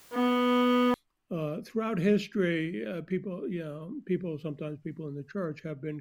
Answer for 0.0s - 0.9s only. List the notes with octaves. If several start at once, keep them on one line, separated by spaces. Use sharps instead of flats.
B3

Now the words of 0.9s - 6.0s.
Uh, throughout history, uh, people, you know, people, sometimes people in the church have been